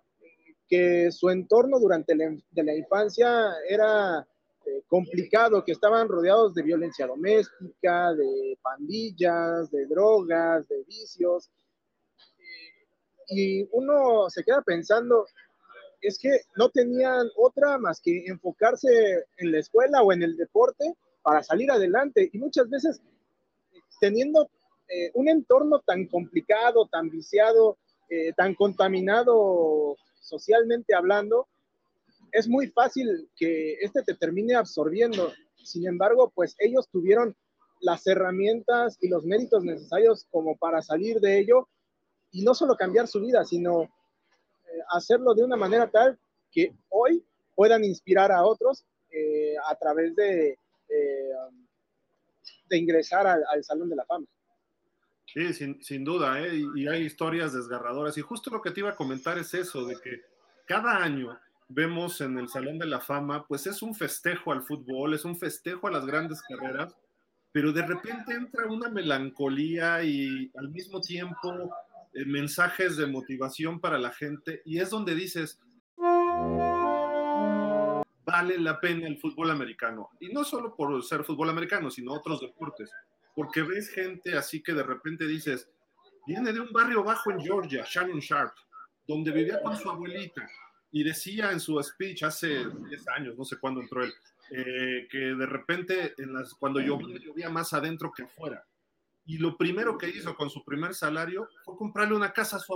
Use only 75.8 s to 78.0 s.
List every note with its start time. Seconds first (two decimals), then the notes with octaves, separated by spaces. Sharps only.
76.00 F4
76.27 E2
76.54 F4
76.81 D4
77.08 D4
77.35 G#3
77.62 D3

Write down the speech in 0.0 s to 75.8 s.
que su entorno durante la, infancia era eh, complicado, que estaban rodeados de violencia doméstica, de pandillas, de drogas, de vicios. y uno se queda pensando, es que no tenían otra más que enfocarse en la escuela o en el deporte para salir adelante. Y muchas veces, teniendo eh, un entorno tan complicado, tan viciado, eh, tan contaminado socialmente hablando, es muy fácil que este te termine absorbiendo. Sin embargo, pues ellos tuvieron las herramientas y los méritos necesarios como para salir de ello y no solo cambiar su vida, sino eh, hacerlo de una manera tal que hoy puedan inspirar a otros a través de, de ingresar al, Salón de la Fama. Sí, sin, duda, y hay historias desgarradoras. Y justo lo que te iba a comentar es eso, de que cada año vemos en el Salón de la Fama, pues es un festejo al fútbol, es un festejo a las grandes carreras, pero de repente entra una melancolía y al mismo tiempo eh, mensajes de motivación para la gente y es donde dices,